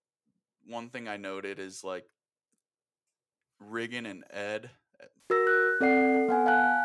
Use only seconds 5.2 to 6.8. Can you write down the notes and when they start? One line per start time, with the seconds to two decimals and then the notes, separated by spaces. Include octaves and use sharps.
5.30 F#4 A#4 E6 A#6
5.47 F#6
5.80 C4 A4 D5 F#5 C7
6.14 A4
6.28 B3 F#5 G#5
6.46 F5 G#5 A5 F#6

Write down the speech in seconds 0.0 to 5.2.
one thing I noted is like Riggan and Ed,